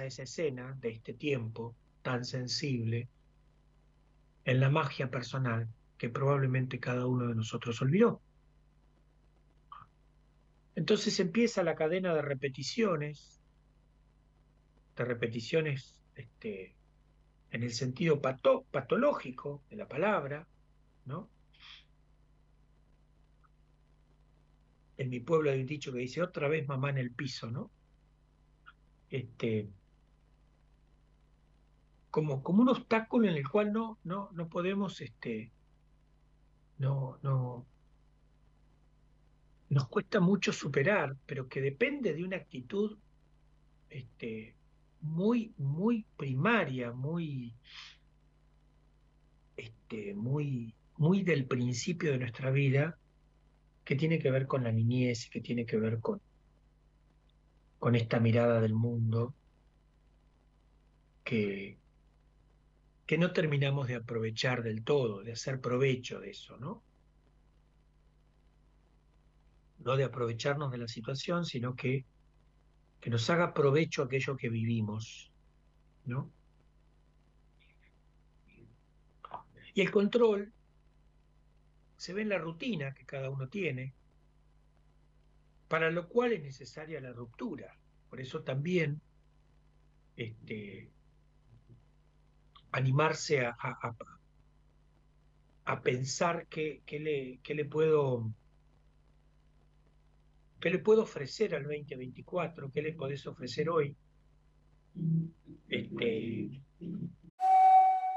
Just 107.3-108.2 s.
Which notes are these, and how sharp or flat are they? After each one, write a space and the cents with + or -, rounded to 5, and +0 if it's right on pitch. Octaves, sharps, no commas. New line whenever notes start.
F#5 +35